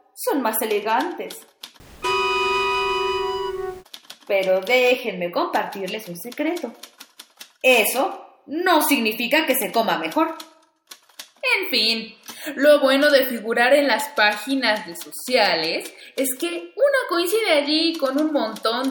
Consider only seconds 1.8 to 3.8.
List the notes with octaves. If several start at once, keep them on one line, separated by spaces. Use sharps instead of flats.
F#4 G4 B5 D#6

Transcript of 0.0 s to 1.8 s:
son más elegantes.